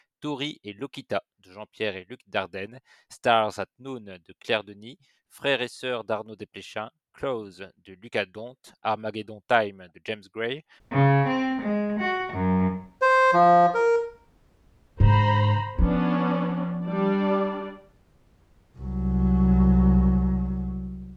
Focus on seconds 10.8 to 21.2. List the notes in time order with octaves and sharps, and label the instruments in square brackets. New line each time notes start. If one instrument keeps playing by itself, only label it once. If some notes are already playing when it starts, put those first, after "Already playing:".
[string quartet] C#3
C4
G#3
F#4
F#2
[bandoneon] C5
F3
A#4
[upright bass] G#2 D3 [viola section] C5 A#5 B5
[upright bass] F3 [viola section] B3 C#4 D4
[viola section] G3 D4 D5
[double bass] C2 F#3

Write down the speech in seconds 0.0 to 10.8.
Tori et Lokita de Jean-Pierre et Luc Dardenne, Stars at Noon de Claire Denis, Frères et sœurs d'Arnaud Desplechin, Close de Lucas Dont, Armageddon Time de James Gray,